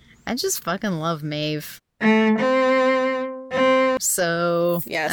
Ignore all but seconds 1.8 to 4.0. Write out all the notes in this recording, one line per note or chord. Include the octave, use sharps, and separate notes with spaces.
A3
C4
C4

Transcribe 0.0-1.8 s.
I just fucking love Maeve.